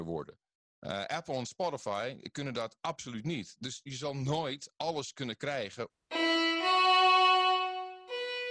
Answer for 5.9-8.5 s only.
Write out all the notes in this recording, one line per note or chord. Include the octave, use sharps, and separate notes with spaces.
E4
F#4
B4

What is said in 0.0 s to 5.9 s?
worden. Apple en Spotify kunnen dat absoluut niet. Dus je zal nooit alles kunnen krijgen